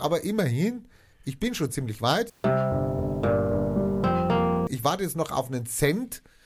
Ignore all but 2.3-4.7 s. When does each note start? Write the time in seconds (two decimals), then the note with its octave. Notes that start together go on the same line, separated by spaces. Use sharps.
2.44 C3 G3
2.71 G1
2.98 G1
3.23 G2 A#2
3.51 G1
3.76 G3
4.03 F2 C4
4.30 F2 A#3